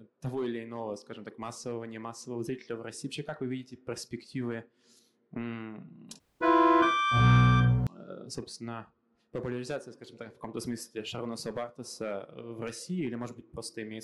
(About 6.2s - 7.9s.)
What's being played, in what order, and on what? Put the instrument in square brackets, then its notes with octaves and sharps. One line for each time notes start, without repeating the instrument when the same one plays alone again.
[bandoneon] E4 F4 B4
D6 G6
[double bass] B1